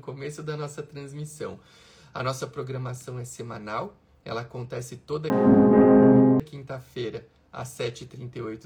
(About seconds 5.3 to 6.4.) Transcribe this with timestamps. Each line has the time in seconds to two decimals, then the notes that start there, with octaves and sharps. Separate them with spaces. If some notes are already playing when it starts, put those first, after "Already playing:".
Already playing: B2 G#3 C4
5.47 B2
5.73 G#3 C4
6.00 C3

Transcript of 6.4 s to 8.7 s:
quinta-feira às 7h38